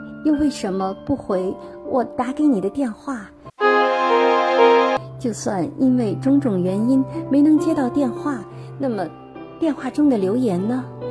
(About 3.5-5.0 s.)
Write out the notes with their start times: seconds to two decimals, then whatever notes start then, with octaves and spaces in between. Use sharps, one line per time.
3.61 C4 F4 G#4 C5 D#5 G#5
4.10 A#4
4.58 A#4